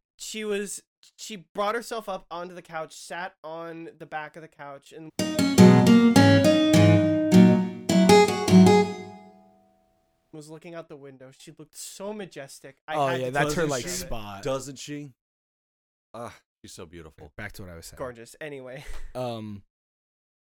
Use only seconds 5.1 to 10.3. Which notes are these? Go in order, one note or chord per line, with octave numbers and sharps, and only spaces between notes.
D#4
C#4
E2 B2 F#3 G#3
A#3
G#2 E3 C#4
D#4
G#2 E3
A#2 F#3
A#2 F#3 E4
G#4
F#4
G#2 F#3 E4
G#4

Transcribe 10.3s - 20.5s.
was looking out the window. She looked so majestic. I oh had yeah, to that's her like she? spot. Doesn't she? Ah, she's so beautiful. Back to what I was saying. gorgeous. Anyway, Um.